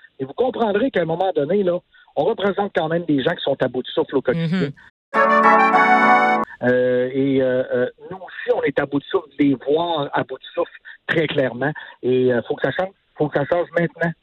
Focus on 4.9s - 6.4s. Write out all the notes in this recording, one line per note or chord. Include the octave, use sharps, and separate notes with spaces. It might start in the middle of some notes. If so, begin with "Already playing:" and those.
F#3 A3 D4 A4 C#5
D5
F#3 C#4 E4 A4 E5
G5
B2 F#3 A3 C#4 F#5
E3 A3 D4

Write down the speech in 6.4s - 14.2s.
Euh, et euh, euh, nous aussi, on est à bout de souffle, de les voir à bout de souffle très clairement. Et il faut que ça change. Faut que ça change maintenant.